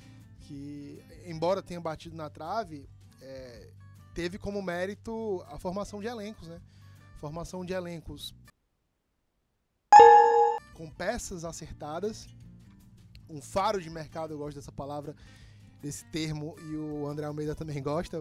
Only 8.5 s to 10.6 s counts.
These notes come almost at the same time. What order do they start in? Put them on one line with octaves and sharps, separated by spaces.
G#5 A5 A#4